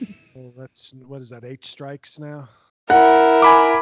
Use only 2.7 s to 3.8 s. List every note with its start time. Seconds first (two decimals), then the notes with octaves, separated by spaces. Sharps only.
2.90 E4 A#4 F#5
3.42 G#5 B5 D6